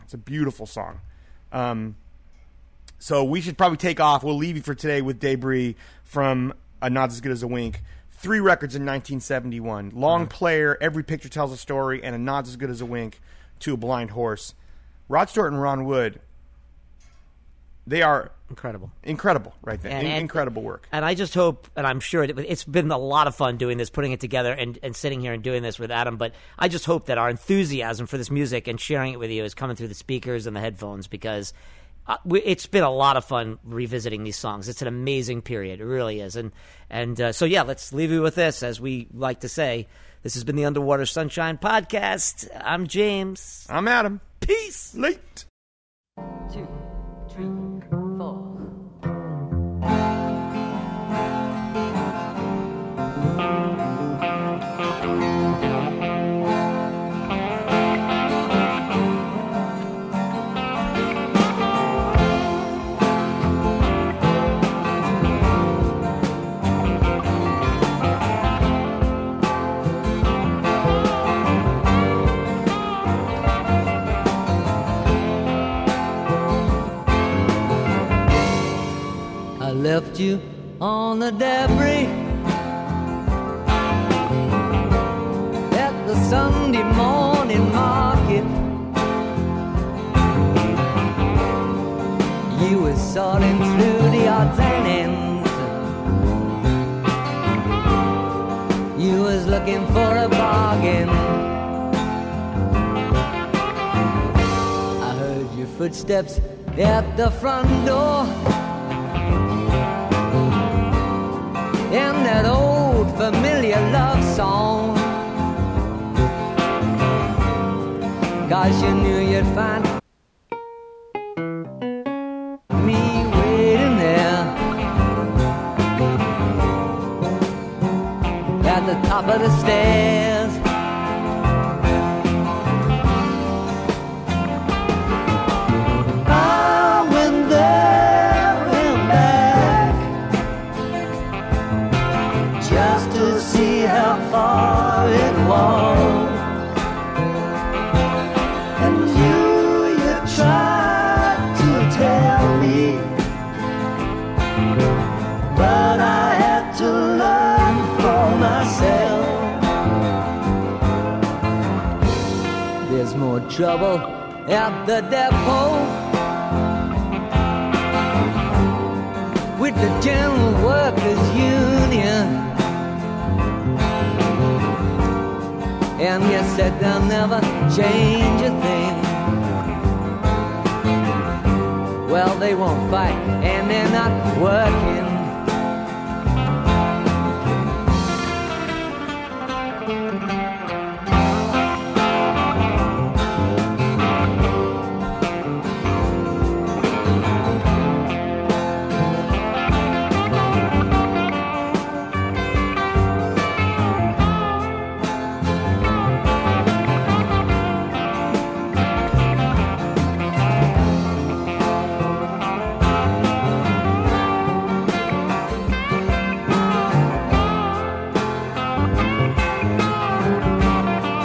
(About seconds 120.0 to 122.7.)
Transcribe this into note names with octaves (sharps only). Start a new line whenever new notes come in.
A#4
G#4
E3
C2
B3
C#4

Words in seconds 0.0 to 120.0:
It's a beautiful song. Um, so we should probably take off. We'll leave you for today with Debris from A Nod As Good As a Wink. three records in 1971. Long player, every picture tells a story, and a nod's as good as a wink to a blind horse. Rod Stewart and Ron Wood, they are Incredible. incredible, right there. And- and- incredible work. And I just hope, and I'm sure it, it's been a lot of fun doing this, putting it together, and, and sitting here and doing this with Adam. But I just hope that our enthusiasm for this music and sharing it with you is coming through the speakers and the headphones because uh, we, it's been a lot of fun revisiting these songs. It's an amazing period, it really is. And and uh, so yeah, let's leave you with this, as we like to say. This has been the Underwater Sunshine Podcast. I'm James. I'm Adam. Peace. Late. two, three, you on the debris at the Sunday morning market. You were sorting through the odds and ends. You was looking for a bargain. I heard your footsteps at the front door. In that old familiar love song. Cause you knew you'd find